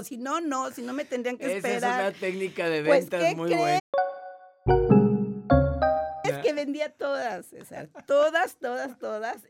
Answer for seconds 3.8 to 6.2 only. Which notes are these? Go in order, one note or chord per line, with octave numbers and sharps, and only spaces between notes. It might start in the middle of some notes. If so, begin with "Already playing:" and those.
C#5 F#5
G#1 C3 F#4 A#4 F#5
B2 D3 G3 G#3 C4 G#4
D2 C#3 C4 C#5 F5
D#5 G5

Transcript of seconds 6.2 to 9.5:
buena. Que vendía todas, César. Todas, todas, todas.